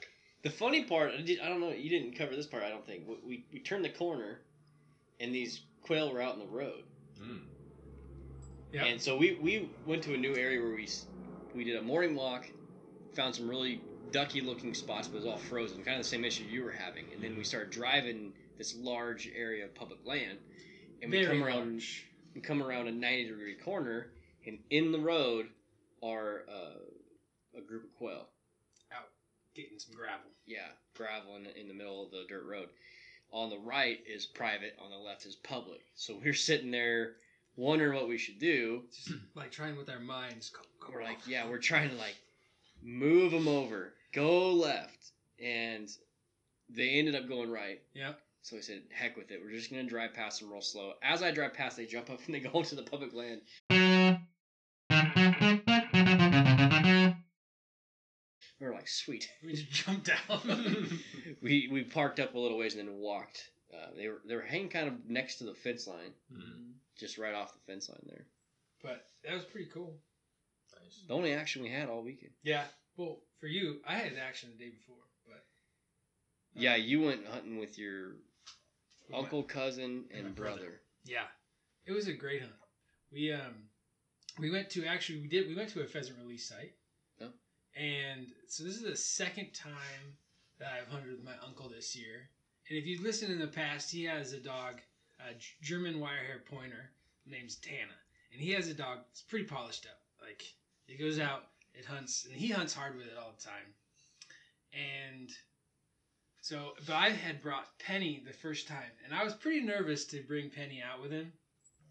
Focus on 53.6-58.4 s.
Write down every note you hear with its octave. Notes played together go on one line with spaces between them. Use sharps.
F#3
D#3
F#3
G#3
A#3
F#3
F#3
F3
C#3
C3
C#3
D#3
F#3